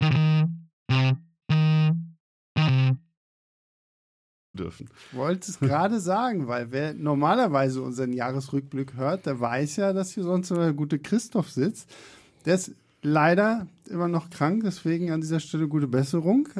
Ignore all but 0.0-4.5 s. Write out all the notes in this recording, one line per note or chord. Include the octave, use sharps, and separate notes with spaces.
D#3
C3
D#3
C3
D#3
D#3
C3